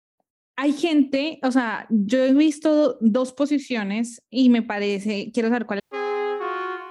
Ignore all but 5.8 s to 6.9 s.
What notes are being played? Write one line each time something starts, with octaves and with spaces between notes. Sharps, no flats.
C4 G#4
F4 F#4